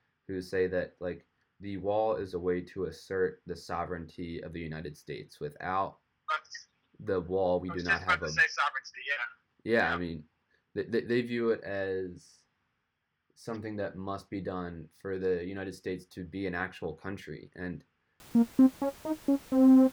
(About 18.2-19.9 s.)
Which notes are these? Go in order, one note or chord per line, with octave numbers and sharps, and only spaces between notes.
A#3
C4
C#4
D#4
C#4
C4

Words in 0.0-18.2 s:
who say that like the wall is a way to assert the sovereignty of the United States. Without the wall, we I do not about have to a say sovereignty. Yeah. yeah, Yeah. I mean, they, they, they view it as something that must be done for the United States to be an actual country, and